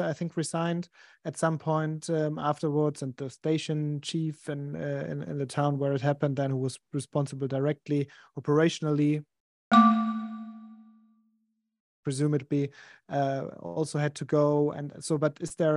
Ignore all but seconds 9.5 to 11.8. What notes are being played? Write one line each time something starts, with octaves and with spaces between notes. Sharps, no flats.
A3 A#3 D6